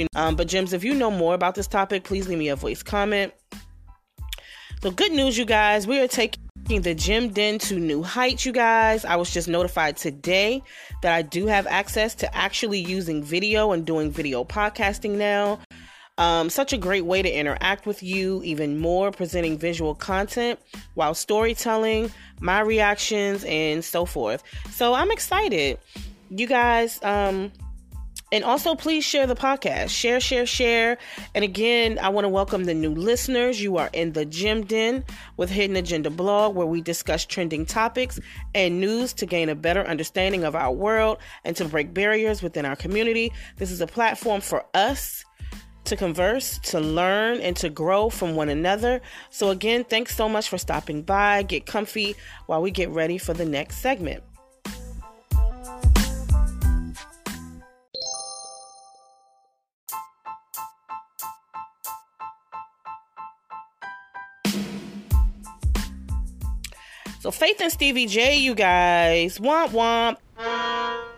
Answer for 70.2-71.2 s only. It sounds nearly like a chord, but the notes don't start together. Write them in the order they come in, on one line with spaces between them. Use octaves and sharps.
A#3 A#4 B4